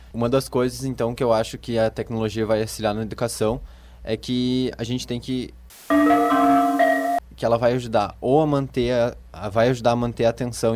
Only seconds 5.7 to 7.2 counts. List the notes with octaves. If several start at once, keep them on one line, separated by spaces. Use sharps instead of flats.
D4 E5 D6
A#4 F5
C#4 C6 D6 E6
E5 F5